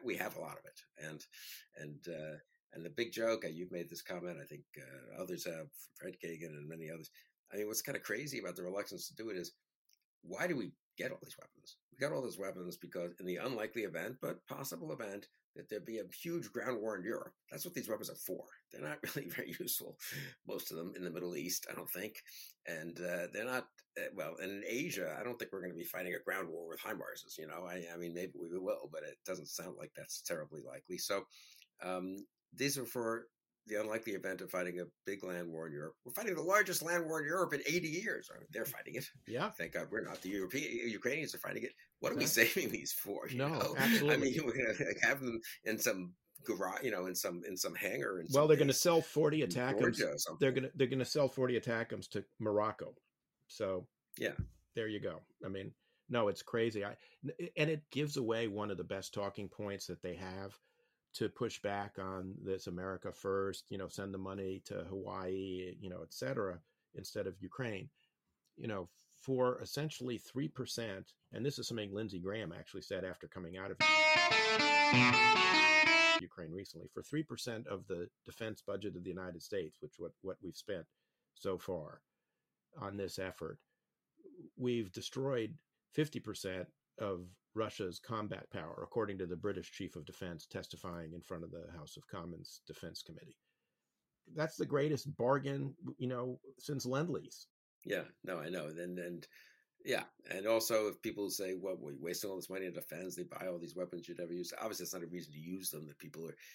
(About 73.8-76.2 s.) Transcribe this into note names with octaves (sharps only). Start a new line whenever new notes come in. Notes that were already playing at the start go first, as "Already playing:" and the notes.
D#4
F4
A3
D4
B2
A4
F#3
D#4
E4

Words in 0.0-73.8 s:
we have a lot of it, and and uh, and the big joke, you've made this comment, I think uh, others have, Fred Kagan and many others. I mean, what's kind of crazy about the reluctance to do it is why do we get all these weapons? We got all these weapons because, in the unlikely event, but possible event, that there'd be a huge ground war in Europe. That's what these weapons are for. They're not really very useful, most of them in the Middle East, I don't think. And uh, they're not, uh, well, in Asia, I don't think we're going to be fighting a ground war with HIMARSs. You know, I, I mean, maybe we will, but it doesn't sound like that's terribly likely. So, um, these are for the unlikely event of fighting a big land war in Europe. We're fighting the largest land war in Europe in 80 years. They're fighting it. Yeah. Thank God we're not. The European Ukrainians are fighting it. What are we saving these for? no, know? absolutely. I mean, we're going to have them in some garage, you know, in some in some hangar. In well, they're going to sell 40 ATACMS. They're going to they're going to sell 40 ATACMS to Morocco. So yeah, there you go. I mean, no, it's crazy. I and it gives away one of the best talking points that they have to push back on this America first, you know, send the money to Hawaii, you know, et cetera, instead of Ukraine. You know, for essentially 3%, and this is something Lindsey Graham actually said after coming out of